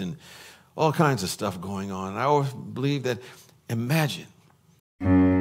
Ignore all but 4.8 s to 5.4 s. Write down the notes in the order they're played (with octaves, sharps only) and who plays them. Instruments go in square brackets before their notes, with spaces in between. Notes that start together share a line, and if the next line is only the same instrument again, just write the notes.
[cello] F#2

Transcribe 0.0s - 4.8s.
and all kinds of stuff going on. And I always believe that imagine